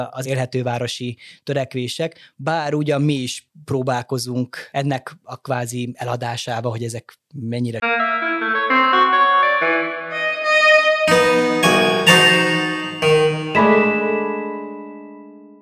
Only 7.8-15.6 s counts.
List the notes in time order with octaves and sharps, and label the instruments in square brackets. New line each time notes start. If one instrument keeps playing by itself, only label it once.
[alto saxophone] A#3
E5
E4
A3
C#5
C4
F#4
C#5
D5
E3
[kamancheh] D#5
D#5
[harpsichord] B3 D#4
C2 F#4 G#5
D#4 F#4 C5 F#5 A5 A#5
D#3
[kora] G#3 A3 D4 [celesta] B5 B6 E7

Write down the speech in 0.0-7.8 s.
az élhetővárosi törekvések, bár ugyan mi is próbálkozunk ennek a kvázi eladásába, hogy ezek mennyire